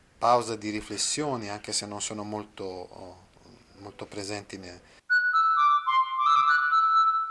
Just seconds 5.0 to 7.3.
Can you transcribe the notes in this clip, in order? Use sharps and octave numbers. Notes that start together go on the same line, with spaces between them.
F#6
E6
D6
C6
D6
E6
D6
F#6
E6
E6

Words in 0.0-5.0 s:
pausa di riflessioni, anche se non sono molto, molto presenti nel,